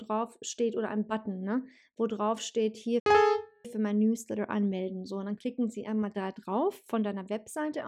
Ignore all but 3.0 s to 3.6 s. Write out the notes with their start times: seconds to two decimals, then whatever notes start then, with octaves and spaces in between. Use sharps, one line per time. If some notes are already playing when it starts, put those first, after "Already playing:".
3.06 G#4
3.10 G#5
3.15 A4